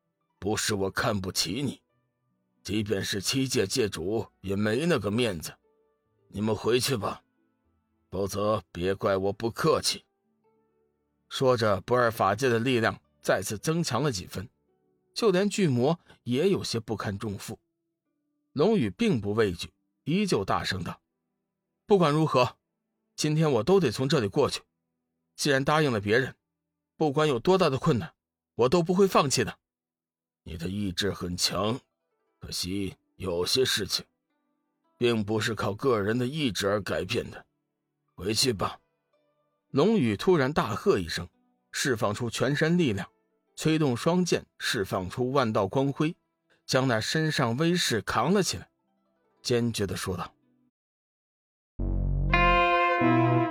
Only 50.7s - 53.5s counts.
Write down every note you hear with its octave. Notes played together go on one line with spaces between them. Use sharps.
F#1
F4 C5
B2 E4